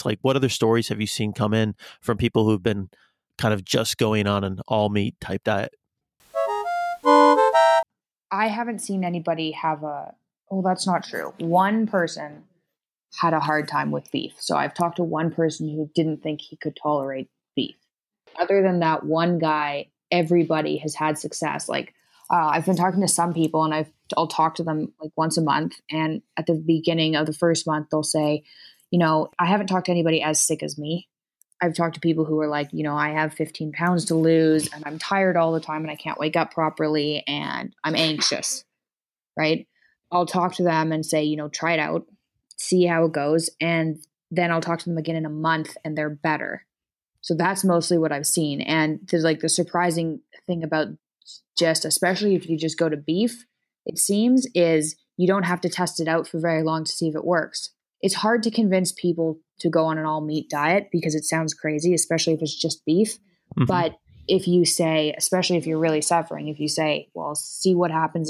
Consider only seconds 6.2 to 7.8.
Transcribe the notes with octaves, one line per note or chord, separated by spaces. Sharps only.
C#5 E5
G#4 A#5
F5
D4 B4 C6
A4 C5
E5 G5 A#5